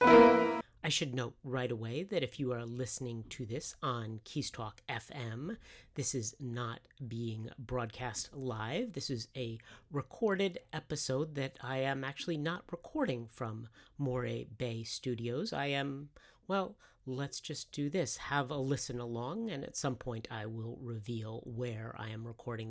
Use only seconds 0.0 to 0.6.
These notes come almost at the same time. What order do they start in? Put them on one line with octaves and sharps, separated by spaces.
B4 B3 E4 A#4 A#3